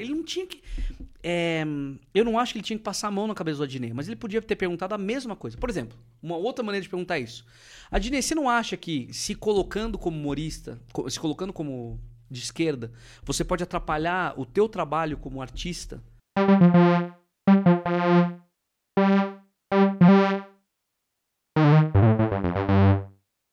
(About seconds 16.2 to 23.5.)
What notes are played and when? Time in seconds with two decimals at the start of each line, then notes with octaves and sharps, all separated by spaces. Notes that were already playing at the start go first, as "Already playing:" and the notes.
16.36 G3
16.48 G3
16.61 F3
16.74 F3
17.47 G3
17.66 F3
17.85 F3
18.97 G3
19.72 G3
20.01 F3
20.08 G3
21.56 D#3
21.64 D3
21.72 D#3
21.95 G2
22.02 A#2
22.06 A2
22.19 A2
22.32 G2
22.44 F2
22.56 G2
22.68 G2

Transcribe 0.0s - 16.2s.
Ele não tinha que. é, eu não acho que ele tinha que passar a mão na cabeça do Adnet, mas ele podia ter perguntado a mesma coisa. Por exemplo, uma outra maneira de perguntar isso. Adnet, você não acha que se colocando como humorista, se colocando como de esquerda, você pode atrapalhar o teu trabalho como artista